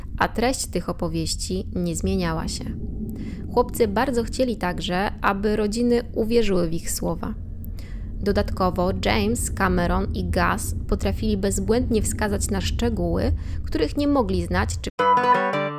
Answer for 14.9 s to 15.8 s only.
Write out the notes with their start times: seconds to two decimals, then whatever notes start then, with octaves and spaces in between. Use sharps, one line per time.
14.99 G2 B4
15.17 B3
15.23 B4
15.34 G3 C#5
15.53 D3 D5